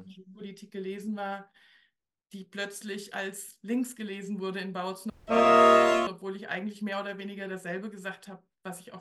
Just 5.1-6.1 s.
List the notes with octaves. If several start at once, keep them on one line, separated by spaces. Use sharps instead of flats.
C3 G3 A#3 F4 C#5 D#5 E5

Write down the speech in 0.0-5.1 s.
mhm. Politik gelesen war, die plötzlich als links gelesen wurde in Bautzen,